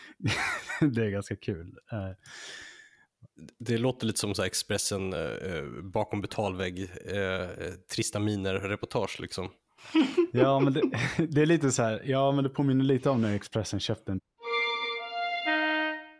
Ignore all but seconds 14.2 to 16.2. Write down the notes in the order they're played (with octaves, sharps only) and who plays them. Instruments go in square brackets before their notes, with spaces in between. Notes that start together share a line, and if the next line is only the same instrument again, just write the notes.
[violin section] A#4 D6 C7
F5
[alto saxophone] D#4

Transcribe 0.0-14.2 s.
det är ganska kul. Uh, det låter lite som så Expressen eh, bakom betalvägg, eh, trista miner-reportage liksom. Ja, men det, det, är lite så här, ja men det påminner lite om när Expressen köpte en